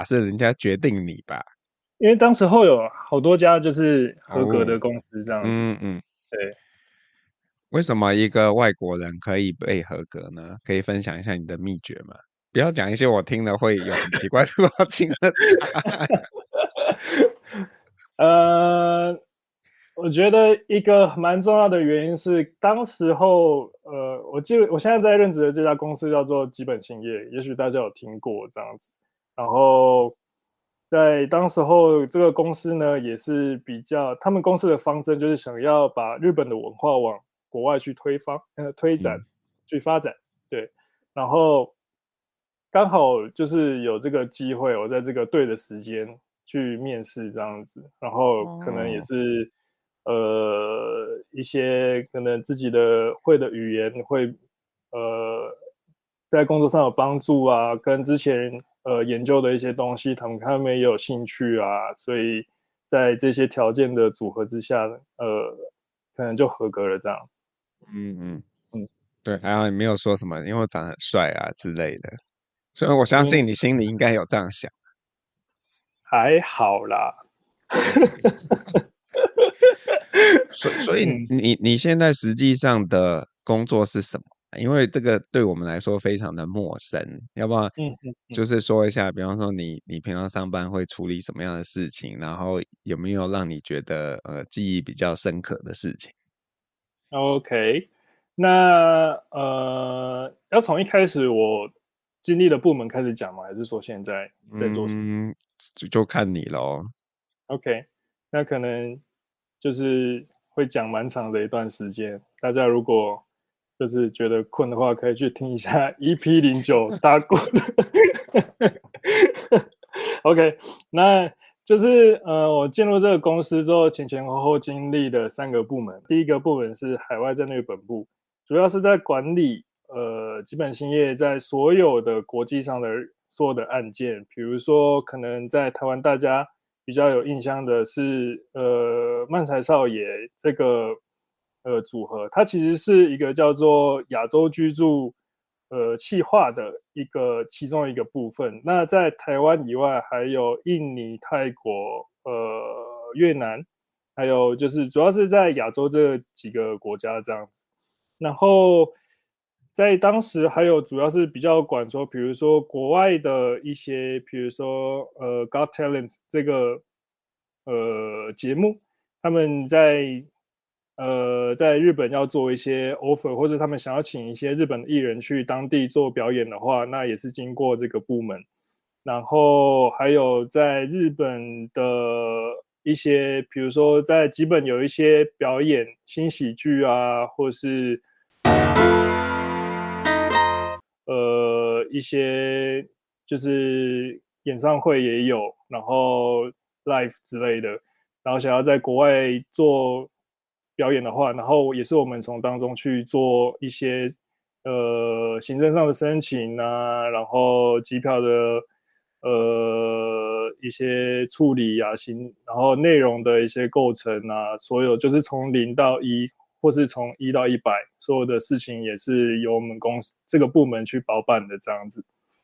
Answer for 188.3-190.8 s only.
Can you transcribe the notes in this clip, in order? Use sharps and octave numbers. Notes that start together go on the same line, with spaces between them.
F#1 D#2 D#4 F#4
F2 A3 F4 A4 B4 E5
D#4 E4 D#5
C5 D#5 A#5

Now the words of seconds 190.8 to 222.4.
呃一些就是演唱会也有，然后 live 之类的，然后想要在国外做。表演的话，然后也是我们从当中去做一些呃行政上的申请啊，然后机票的呃一些处理啊，行，然后内容的一些构成啊，所有就是从零到一，或是从一到一百，所有的事情也是由我们公司这个部门去包办的这样子。